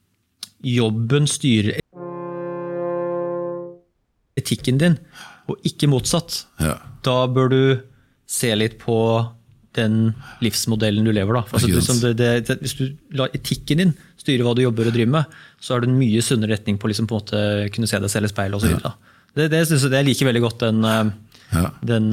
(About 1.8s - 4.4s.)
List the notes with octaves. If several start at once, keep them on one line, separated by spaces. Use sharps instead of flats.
C#3 F3